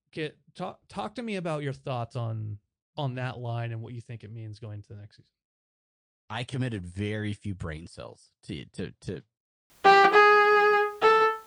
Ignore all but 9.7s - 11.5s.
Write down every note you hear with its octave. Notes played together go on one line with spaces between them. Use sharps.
G4
G#4
A4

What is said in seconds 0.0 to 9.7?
get talk talk to me about your thoughts on on that line and what you think it means going to the next season. I committed very few brain cells to to to